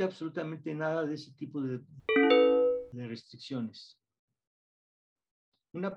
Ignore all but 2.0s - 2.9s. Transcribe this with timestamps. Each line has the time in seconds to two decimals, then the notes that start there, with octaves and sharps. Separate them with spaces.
2.09 A4
2.16 C#4
2.23 E4
2.30 B4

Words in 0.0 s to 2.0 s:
absolutamente nada de ese tipo de,